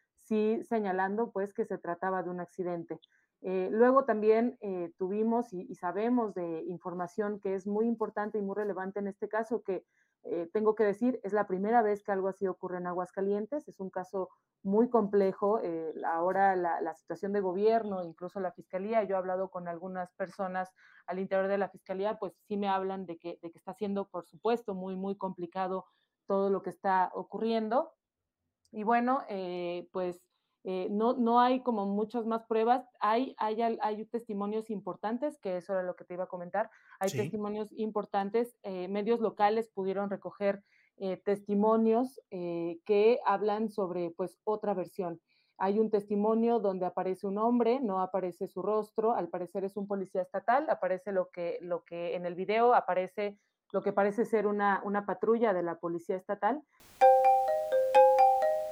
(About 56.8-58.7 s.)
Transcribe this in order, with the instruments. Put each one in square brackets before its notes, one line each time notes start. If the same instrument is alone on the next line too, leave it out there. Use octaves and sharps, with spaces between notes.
[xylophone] C5 G5
G5
D#5
C5
C5 G#5
G5
D#5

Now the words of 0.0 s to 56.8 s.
sí señalando pues que se trataba de un accidente. Eh, luego también eh, tuvimos y, sabemos de información que es muy importante y muy relevante en este caso, que eh, tengo que decir, es la primera vez que algo así ocurre en Aguascalientes, es un caso muy complejo. ahora la, situación de gobierno, incluso la fiscalía, yo he hablado con algunas personas al interior de la fiscalía, pues sí me hablan de que, de que está siendo, por supuesto, muy, muy complicado todo lo que está ocurriendo. Y bueno, pues eh, no, no hay como muchas más pruebas, hay, hay, hay, testimonios importantes, que eso era lo que te iba a comentar, hay testimonios importantes, eh, medios locales pudieron recoger eh, testimonios que hablan sobre pues otra versión. Hay un testimonio donde aparece un hombre, no aparece su rostro, al parecer es un policía estatal, aparece lo que, lo que en el video aparece lo que parece ser una, una patrulla de la policía estatal,